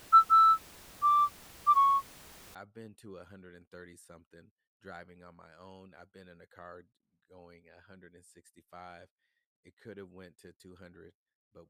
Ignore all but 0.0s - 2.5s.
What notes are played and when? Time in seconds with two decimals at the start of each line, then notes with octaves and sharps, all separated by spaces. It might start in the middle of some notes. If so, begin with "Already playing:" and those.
0.13 E6
0.30 E6
1.02 D6
1.67 D6
1.75 C#6